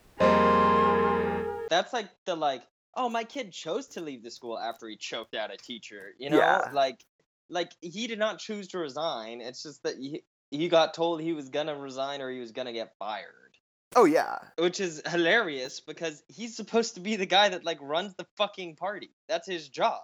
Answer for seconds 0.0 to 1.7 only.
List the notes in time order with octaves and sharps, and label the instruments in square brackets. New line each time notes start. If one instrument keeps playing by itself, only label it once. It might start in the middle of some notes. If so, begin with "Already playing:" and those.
[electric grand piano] F2 G3 A#3 [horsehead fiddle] G#4 A#4 [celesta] C5 D#5 [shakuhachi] C6